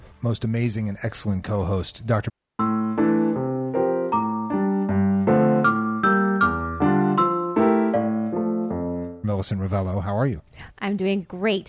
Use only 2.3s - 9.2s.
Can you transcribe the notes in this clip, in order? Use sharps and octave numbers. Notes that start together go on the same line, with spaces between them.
A2 C6 E6
E3 A3 D4
C3
F3 C4 G4 A#4
A2 A#5 D6
G3 D4
G2
D3 F3 A3 C4
A2 D6 F6
G3 A#3 E6 G6
E2 D6 F6
D3 G3 D4 F4
F3 C6 E6
A3 E4 G4 A#4
A2 D5 F5
F3 A3
F2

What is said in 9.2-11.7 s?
Millicent Rovelo. How are you? I'm doing great.